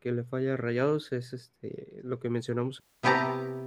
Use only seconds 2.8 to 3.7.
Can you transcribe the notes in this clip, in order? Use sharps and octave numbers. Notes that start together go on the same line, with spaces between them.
C3 B3 E4 G4 A5 A#5